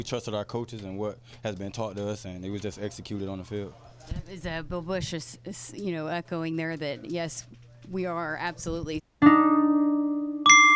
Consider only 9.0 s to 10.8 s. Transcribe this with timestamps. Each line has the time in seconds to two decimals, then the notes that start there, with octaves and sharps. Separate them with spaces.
9.22 D4 D#4
10.46 D6 C7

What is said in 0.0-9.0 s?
We trusted our coaches and what has been taught to us, and it was just executed on the field. Is uh, Bill Busch, is, is, you know, echoing there that yes, we are absolutely.